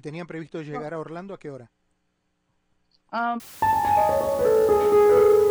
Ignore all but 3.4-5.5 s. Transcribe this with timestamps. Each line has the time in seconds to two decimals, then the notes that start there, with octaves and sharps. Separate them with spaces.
3.62 A5
3.73 G#5
3.85 G#5
3.97 D#5
4.09 C#5
4.21 C#5
4.39 B4
4.45 A4
4.69 G#4
4.92 G#4
5.09 B4
5.16 A4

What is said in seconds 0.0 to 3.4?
y, tenían previsto llegar a Orlando a qué hora? Uh,